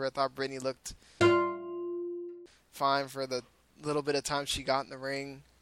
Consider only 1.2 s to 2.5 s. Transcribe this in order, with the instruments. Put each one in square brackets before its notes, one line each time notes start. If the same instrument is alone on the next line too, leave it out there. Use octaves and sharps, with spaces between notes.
[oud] F4